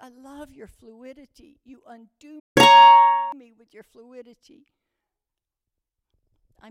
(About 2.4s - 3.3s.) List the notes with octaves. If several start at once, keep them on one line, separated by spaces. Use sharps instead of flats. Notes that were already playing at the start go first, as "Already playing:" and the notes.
C#5 A#5 C#6